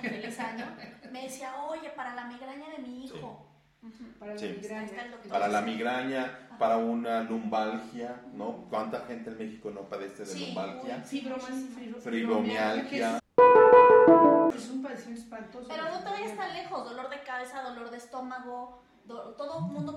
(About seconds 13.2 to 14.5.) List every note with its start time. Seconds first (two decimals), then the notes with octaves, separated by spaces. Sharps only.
13.38 B4
13.55 A4
13.73 B4
13.90 A4
14.08 E4
14.24 D4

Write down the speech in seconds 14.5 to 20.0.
Es, es un padecimiento espantoso. Pero no vayas tan lejos, dolor de cabeza, dolor de estómago, do- todo el mundo